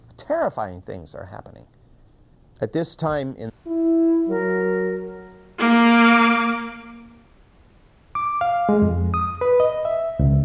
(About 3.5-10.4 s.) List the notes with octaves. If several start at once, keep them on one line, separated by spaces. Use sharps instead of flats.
E4
F#3 A#4
A#3 D6
D6
F5
G#3
F2
D#6
B4
D#5
E5
C#2